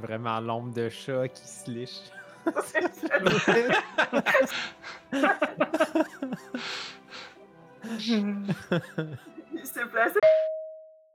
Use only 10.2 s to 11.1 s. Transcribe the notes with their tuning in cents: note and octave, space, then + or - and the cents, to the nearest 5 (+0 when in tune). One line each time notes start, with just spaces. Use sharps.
D#5 +25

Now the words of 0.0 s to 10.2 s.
vraiment l'ombre de chat qui se liche. Il s'est placé